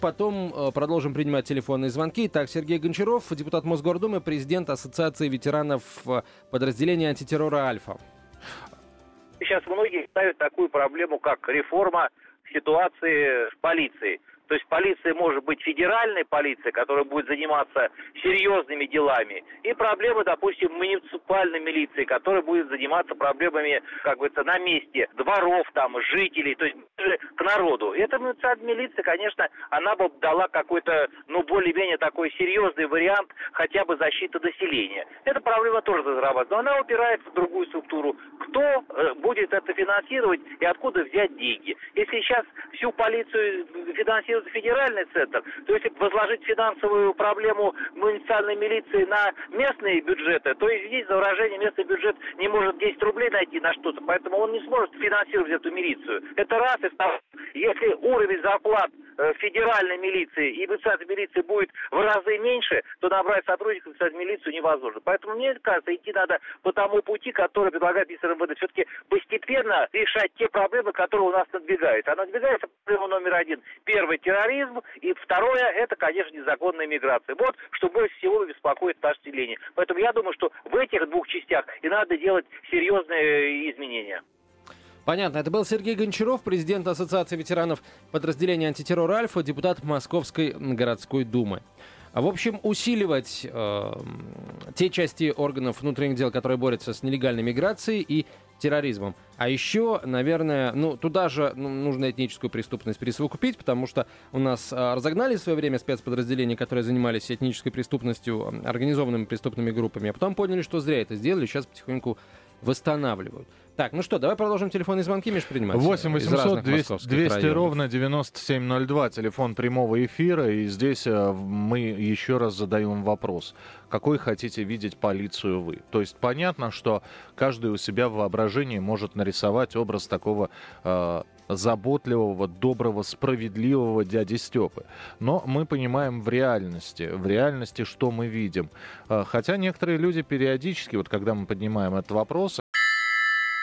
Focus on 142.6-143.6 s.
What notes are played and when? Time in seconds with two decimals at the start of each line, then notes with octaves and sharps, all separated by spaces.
142.74 E6 G#6 A6 B6 C7 F#7